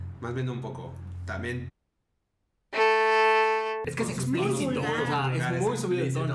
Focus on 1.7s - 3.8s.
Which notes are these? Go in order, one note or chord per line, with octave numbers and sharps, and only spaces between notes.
A3 A4